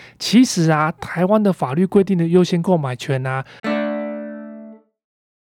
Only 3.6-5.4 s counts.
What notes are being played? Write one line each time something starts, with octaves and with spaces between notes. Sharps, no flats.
A3 D4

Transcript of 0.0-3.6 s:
其实啊，台湾的法律规定的优先购买权啊，